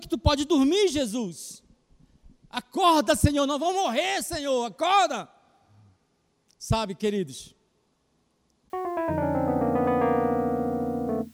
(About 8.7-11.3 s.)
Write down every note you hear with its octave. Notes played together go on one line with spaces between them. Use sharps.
F#4
F4
E4
F2 D3 F3 D#4
D4
C#4
C4
B3
A#3
B3
B3
A#3
A3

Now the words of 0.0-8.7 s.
que tu pode dormir, Jesus? Acorda, Senhor, não vamos morrer, Senhor, acorda. Sabe, queridos,